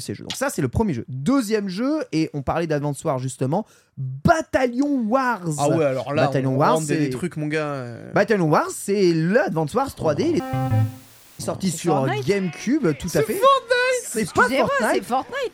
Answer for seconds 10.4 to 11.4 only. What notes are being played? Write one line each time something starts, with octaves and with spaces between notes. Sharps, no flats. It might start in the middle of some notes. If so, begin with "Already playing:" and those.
Already playing: C4
C3
A2 C4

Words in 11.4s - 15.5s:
sorti C'est sur Fortnite GameCube, tout à fait. C'est pas Fortnite.